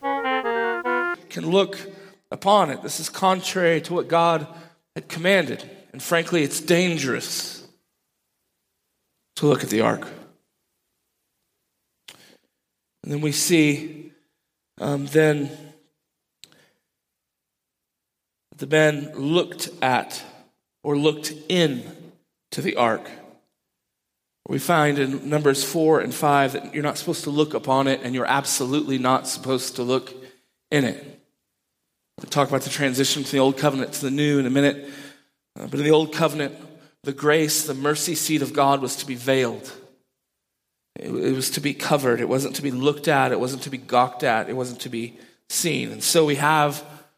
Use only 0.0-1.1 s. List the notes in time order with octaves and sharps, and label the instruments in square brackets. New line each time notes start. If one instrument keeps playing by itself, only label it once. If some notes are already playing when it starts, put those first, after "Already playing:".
[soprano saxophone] C#4 [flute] B4
[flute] A#4
[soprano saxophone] C4
[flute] A4
[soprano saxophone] A#3 [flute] G#4
[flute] G4
F#4
F4
[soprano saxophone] B3 [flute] F4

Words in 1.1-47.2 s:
can look upon it. This is contrary to what God had commanded. And frankly, it's dangerous to look at the ark. And then we see um, then the men looked at or looked in to the ark. We find in Numbers 4 and 5 that you're not supposed to look upon it and you're absolutely not supposed to look in it. We'll talk about the transition from the old covenant to the new in a minute. Uh, but in the old covenant, the grace, the mercy seat of God was to be veiled. It, it was to be covered. It wasn't to be looked at. It wasn't to be gawked at. It wasn't to be seen. And so we have